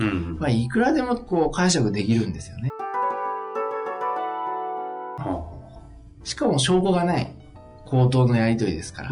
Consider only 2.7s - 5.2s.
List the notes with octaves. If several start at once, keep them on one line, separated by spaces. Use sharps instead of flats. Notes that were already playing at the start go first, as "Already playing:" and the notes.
Already playing: D4 A4
G4
G3 B4
C#5
G4 B4
D4
C#4 A4 C#5
A4 C#5
F#3 A4 C#5
B4 D5
E4 F#5 A5
F#3
C#4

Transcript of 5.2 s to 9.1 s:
はしかも証拠がない口頭のやり取りですかあ、ら。